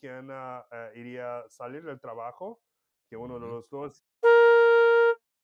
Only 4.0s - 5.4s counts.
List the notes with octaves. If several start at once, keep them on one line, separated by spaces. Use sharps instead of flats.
A#4